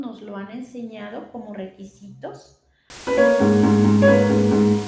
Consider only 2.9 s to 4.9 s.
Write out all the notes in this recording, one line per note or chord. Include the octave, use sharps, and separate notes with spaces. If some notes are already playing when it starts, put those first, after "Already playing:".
B4
A#3 C#5
G#2
G#2
G#2
C#5
A#3 B4
G#2
G#2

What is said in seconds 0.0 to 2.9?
nos lo han enseñado como requisitos